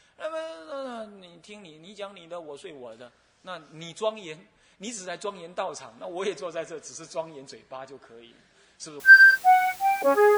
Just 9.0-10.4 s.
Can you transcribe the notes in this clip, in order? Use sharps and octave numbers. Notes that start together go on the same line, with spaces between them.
G6
F#5
G5
C#4
G#4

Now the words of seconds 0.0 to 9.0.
那么，你听你，你讲你的，我睡我的。那你庄严，你只在庄严道场，那我也坐在这，只是庄严嘴巴就可以，是不是？